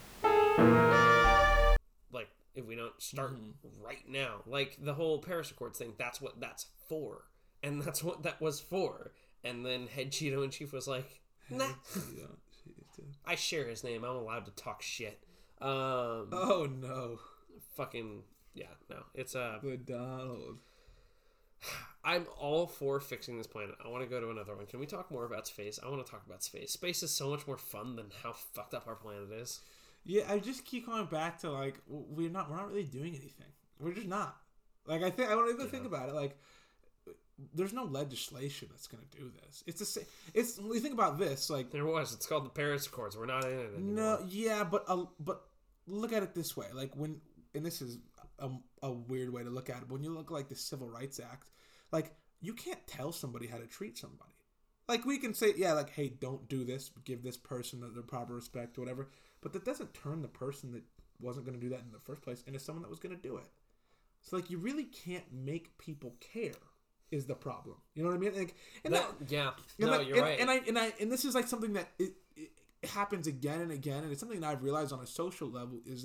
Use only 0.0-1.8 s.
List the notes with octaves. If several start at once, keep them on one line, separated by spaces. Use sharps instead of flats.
G#4 A4
A#2 E3 A#4
D5
D#1 G5